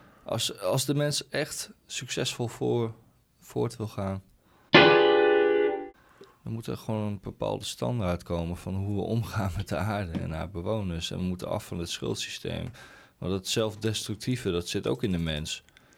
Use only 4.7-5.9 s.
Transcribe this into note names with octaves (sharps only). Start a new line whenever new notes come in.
D4 F4 G4 G#4 B4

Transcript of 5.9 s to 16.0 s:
dan moet er gewoon een bepaalde standaard komen van hoe we omgaan met de aarde en haar bewoners. En we moeten af van het schuldsysteem. Want dat zelfdestructieve, dat zit ook in de mens.